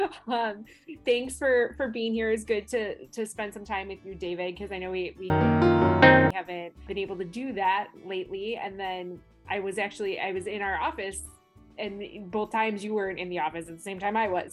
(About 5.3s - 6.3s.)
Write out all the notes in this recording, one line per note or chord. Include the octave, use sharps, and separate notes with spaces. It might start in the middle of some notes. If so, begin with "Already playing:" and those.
Already playing: F#2 D#3
A#3
F4
F#2
D#3 C4 D#4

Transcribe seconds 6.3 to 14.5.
haven't been able to do that lately. And then I was actually I was in our office and both times you weren't in the office at the same time I was.